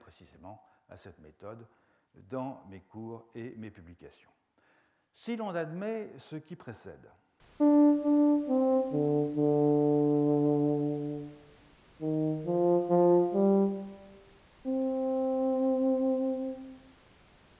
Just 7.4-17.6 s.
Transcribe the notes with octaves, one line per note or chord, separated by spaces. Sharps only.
D4
D4
C4
D3
D3
D#3
F3
F3
G3
C4